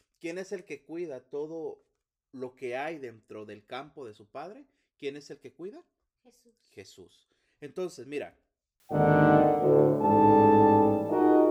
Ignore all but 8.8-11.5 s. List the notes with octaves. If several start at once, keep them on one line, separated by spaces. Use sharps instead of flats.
G#1 D#2 D3 D#3 F#5
D2 A2 D3
A1 G#2 G3 G#4 A4 A5
D#4 F4 F#4 G#4 A#4 D#5